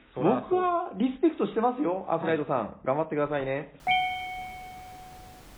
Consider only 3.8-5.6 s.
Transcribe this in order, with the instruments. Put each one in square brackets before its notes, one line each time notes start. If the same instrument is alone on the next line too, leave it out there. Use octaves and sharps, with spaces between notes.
[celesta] F#5 C#7 D7 G7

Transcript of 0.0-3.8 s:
僕はリスペクトしてますよ、アークライトさん。頑張ってくださいね。